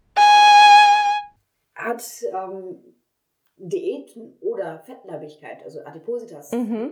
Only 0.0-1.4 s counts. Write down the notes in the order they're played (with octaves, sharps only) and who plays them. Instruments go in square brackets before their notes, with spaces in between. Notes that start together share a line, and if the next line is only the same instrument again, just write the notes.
[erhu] G#5